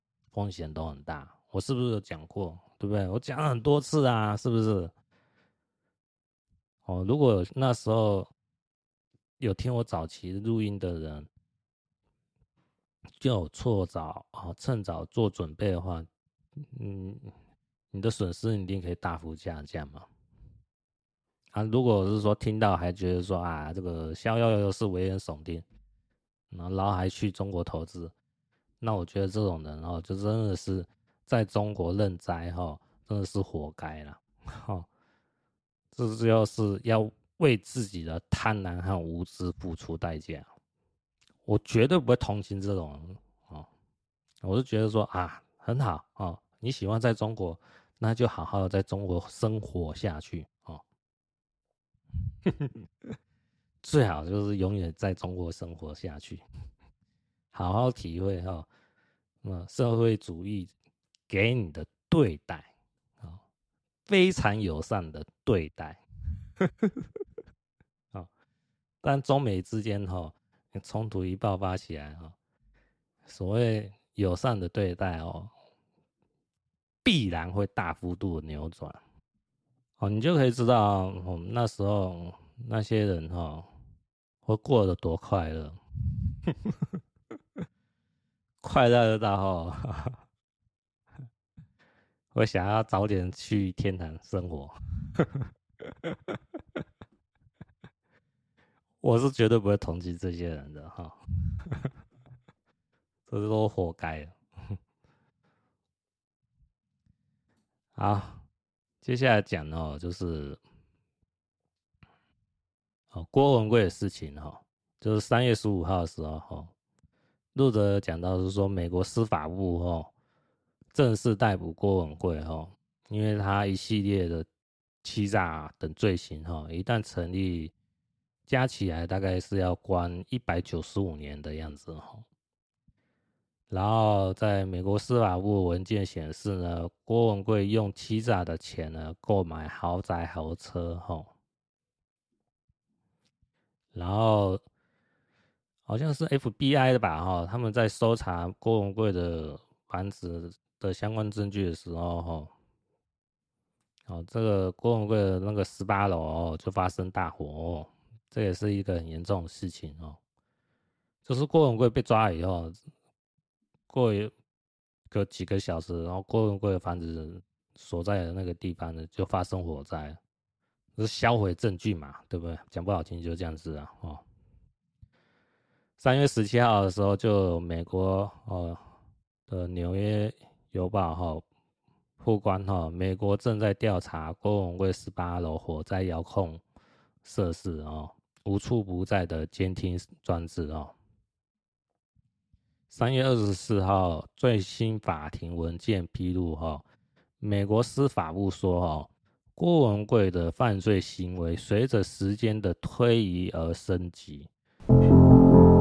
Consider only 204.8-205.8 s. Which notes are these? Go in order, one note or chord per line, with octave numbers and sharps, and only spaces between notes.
F1
F2 C3
F1
F2 C3